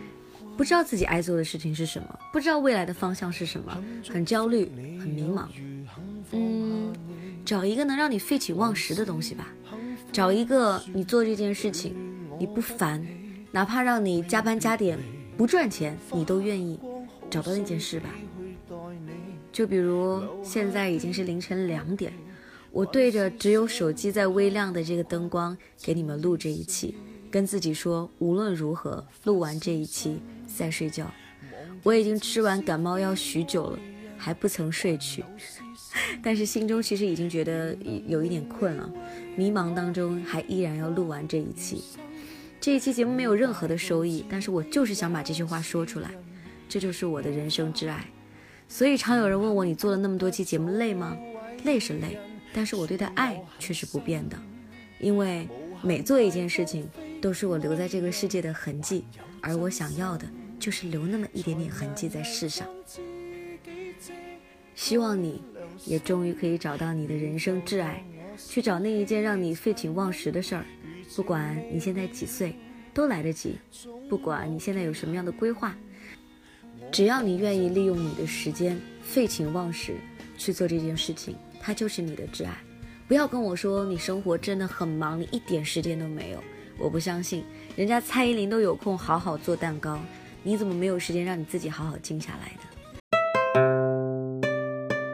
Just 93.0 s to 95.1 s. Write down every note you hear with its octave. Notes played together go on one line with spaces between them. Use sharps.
E5
C5
C3
D5
D5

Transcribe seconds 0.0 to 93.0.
不知道自己爱做的事情是什么，不知道未来的方向是什么，很焦虑，很迷茫。嗯，找一个能让你废寝忘食的东西吧，找一个你做这件事情你不烦，哪怕让你加班加点不赚钱，你都愿意找到那件事吧。就比如现在已经是凌晨两点。我对着只有手机在微亮的这个灯光给你们录这一期，跟自己说无论如何录完这一期再睡觉。我已经吃完感冒药许久了，还不曾睡去，但是心中其实已经觉得有一点困了。迷茫当中还依然要录完这一期。这一期节目没有任何的收益，但是我就是想把这句话说出来，这就是我的人生挚爱。所以常有人问我，你做了那么多期节目累吗？累是累。但是我对待爱却是不变的，因为每做一件事情都是我留在这个世界的痕迹，而我想要的就是留那么一点点痕迹在世上。希望你也终于可以找到你的人生挚爱，去找那一件让你废寝忘食的事儿。不管你现在几岁，都来得及；不管你现在有什么样的规划，只要你愿意利用你的时间废寝忘食去做这件事情。它就是你的挚爱，不要跟我说你生活真的很忙，你一点时间都没有。我不相信，人家蔡依林都有空好好做蛋糕，你怎么没有时间让你自己好好静下来呢？